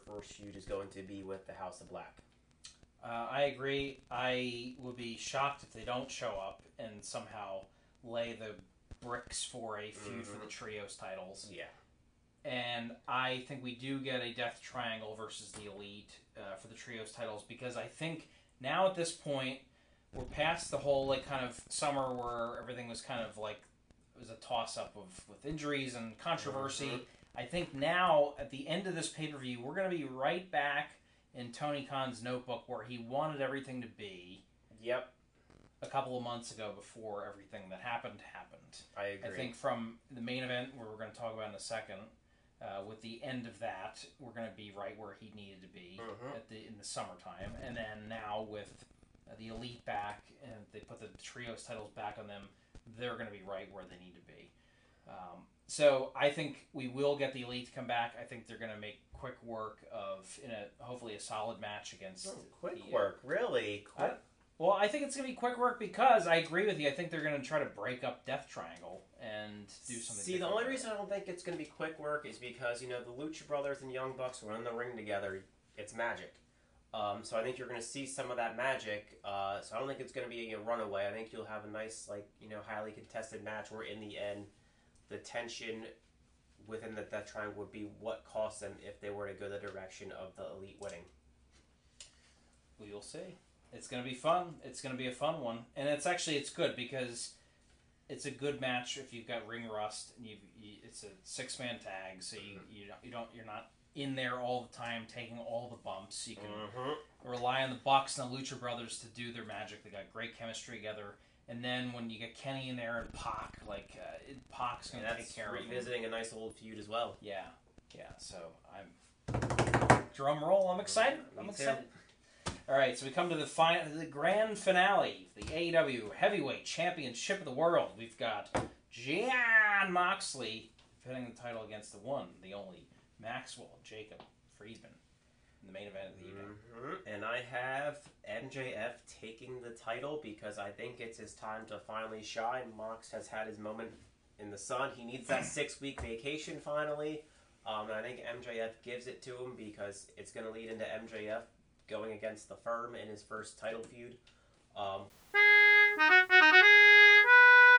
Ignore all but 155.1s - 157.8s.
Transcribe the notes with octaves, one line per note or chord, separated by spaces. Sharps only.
G#4
D#4
F#4
F#4
D#4
F#4
G#4
B4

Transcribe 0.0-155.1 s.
first feud is going to be with the House of Black. Uh, I agree. I would be shocked if they don't show up and somehow lay the bricks for a feud for the Mhm. trios titles. Yeah. And I think we do get a Death Triangle versus the Elite uh, for the trios titles because I think now at this point we're past the whole like kind of summer where everything was kind of like it was a toss up of with injuries and controversy. Mhm. I think now at the end of this pay per view we're going to be right back in Tony Khan's notebook where he wanted everything to be Yep. a couple of months ago before everything that happened happened. I agree. I think from the main event, where we're going to talk about in a second, uh, with the end of that, we're going to be right where he needed to be Mhm. at the in the summertime, and then now with uh, the elite back and they put the trios titles back on them, they're going to be right where they need to be. Um, so I think we will get the elite to come back. I think they're going to make quick work of in a hopefully a solid match against Oh, quick the, work, really. Quick. I- well, I think it's going to be quick work because I agree with you. I think they're going to try to break up Death Triangle and do something. See, the only reason I don't think it's going to be quick work is because you know the Lucha Brothers and Young Bucks were in the ring together. It's magic. Um, so I think you're going to see some of that magic. Uh, so I don't think it's going to be a runaway. I think you'll have a nice, like you know, highly contested match where in the end, the tension within the death triangle would be what cost them if they were to go the direction of the elite winning. We will see. It's going to be fun. It's going to be a fun one, and it's actually it's good because it's a good match if you've got ring rust and you've, you it's a six man tag, so you you don't, you don't you're not in there all the time taking all the bumps. You can Mm-hmm. rely on the Bucks and the Lucha Brothers to do their magic. They got great chemistry together. And then when you get Kenny in there and Pac, like uh, it- Pac's gonna take care of revisiting a nice old feud as well. Yeah, yeah. So I'm drum roll. I'm excited. I'm Me too. excited. All right, so we come to the final, the grand finale, the AEW Heavyweight Championship of the World. We've got Jon Moxley defending the title against the one, the only Maxwell Jacob Friedman the main event of the evening. Mhm. And I have MJF taking the title because I think it's his time to finally shine. Mox has had his moment in the sun. He needs that six week vacation finally. Um, and I think MJF gives it to him because it's going to lead into MJF going against the firm in his first title feud. Um,